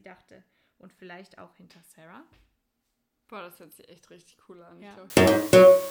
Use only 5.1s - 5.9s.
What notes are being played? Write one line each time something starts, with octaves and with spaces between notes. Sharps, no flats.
F#2
G#2
F#3